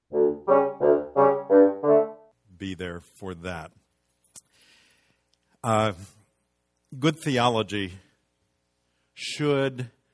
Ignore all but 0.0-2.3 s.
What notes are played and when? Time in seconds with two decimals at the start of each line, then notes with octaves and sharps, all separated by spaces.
0.12 D2
0.47 C#3 G3 C#4
0.80 D2
1.15 C#3 G3 C#4
1.49 G2
1.83 D3 A3